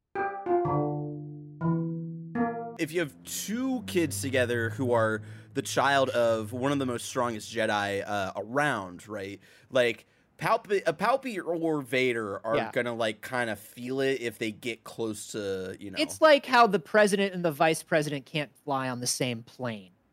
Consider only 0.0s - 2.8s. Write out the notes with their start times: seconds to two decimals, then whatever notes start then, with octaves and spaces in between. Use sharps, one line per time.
0.15 G4
0.46 F4
0.65 D3
1.61 E3
2.35 A#3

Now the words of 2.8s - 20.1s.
if you have two kids together who are the child of one of the most strongest Jedi uh, around, right? Like Palpy, uh, Palpy or Vader are Yeah. gonna like kind of feel it if they get close to you know. It's like how the president and the vice president can't fly on the same plane.